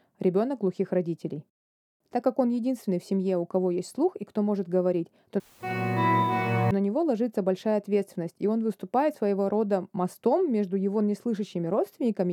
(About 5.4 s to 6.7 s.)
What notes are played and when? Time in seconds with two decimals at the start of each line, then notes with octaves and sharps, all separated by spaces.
5.62 A#2 F#3 B3 F#4
5.96 E4
6.29 A#2 F#3 A#3 F#4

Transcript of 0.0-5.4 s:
ребенок глухих родителей. Так как он единственный в семье, у кого есть слух и кто может говорить, то